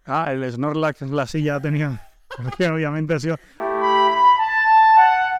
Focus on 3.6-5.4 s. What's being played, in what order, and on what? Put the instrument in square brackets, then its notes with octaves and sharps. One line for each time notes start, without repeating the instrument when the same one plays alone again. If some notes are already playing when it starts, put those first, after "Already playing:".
Already playing: [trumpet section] A3 E4 G4
B5
B5
A5
F#5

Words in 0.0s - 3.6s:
Ah, el Snorlax en la silla tenía. Porque obviamente ha sido